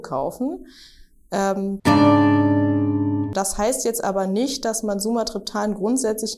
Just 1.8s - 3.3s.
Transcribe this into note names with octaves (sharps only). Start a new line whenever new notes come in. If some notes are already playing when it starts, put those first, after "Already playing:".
G#2 C#3 D4 D5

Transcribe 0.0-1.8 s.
kaufen. Ähm,